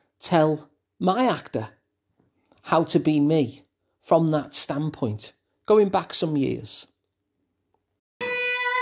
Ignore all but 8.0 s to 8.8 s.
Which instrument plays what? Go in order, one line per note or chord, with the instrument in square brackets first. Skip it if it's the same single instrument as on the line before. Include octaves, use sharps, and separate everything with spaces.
[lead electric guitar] B4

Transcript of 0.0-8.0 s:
tell my actor how to be me from that standpoint, going back some years.